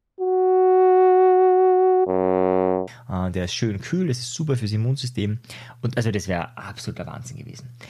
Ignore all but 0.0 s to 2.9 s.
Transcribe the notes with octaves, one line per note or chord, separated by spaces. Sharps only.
F#4
F#2